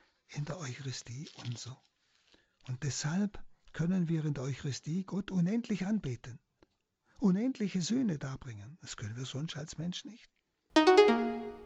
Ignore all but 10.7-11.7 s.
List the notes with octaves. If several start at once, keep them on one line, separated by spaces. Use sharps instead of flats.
D#4
F#4
G#4
A#3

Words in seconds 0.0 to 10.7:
in der Eucharistie unser. Und deshalb können wir in der Eucharistie Gott unendlich anbeten, unendliche Söhne darbringen, das können wir sonst als Mensch nicht,